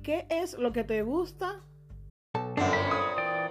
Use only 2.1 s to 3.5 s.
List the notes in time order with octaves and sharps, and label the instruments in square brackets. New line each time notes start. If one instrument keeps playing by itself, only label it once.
[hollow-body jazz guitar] B1 A4 A5
[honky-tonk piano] G1 F#2 [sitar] A#2 C4 [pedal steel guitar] D4 [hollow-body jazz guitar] A4 F#5
[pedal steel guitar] C#5 B5
[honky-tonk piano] D#6
[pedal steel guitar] E3 D5 G5